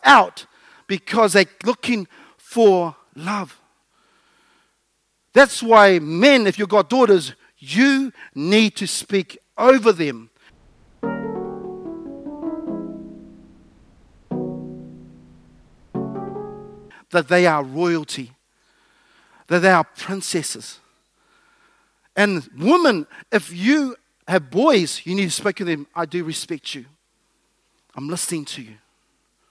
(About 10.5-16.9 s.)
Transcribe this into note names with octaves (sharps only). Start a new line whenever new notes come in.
D#3 G3 A#3 C#4 A#4
A4
F#4
G4
F#4
E4
C#4
D4
E4
D#4
F3 G#3 C4 E4
D#3 F#3 B3
C#3 F#3 A3 C#4 F#4
G4
G4
G#4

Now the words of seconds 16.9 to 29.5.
that they are royalty that they are princesses. And women, if you have boys, you need to speak to them. I do respect you. I'm listening to you.